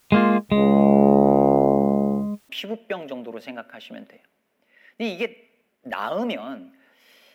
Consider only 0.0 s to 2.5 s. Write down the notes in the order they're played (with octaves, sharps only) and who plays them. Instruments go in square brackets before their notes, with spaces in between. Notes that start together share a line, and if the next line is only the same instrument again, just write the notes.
[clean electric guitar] G#3 A#3 F4
[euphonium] C#2 [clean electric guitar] G#3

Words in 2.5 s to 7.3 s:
피부병 정도로 생각하시면 돼요. 근데 이게 나으면